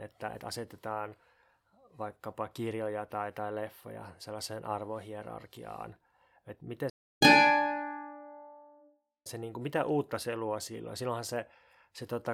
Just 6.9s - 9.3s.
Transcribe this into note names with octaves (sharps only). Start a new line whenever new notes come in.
D4 G#5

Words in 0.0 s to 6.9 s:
että, että asetetaan vaikkapa kirjoja tai, tai leffoja sellaiseen arvohierarkiaan. Että miten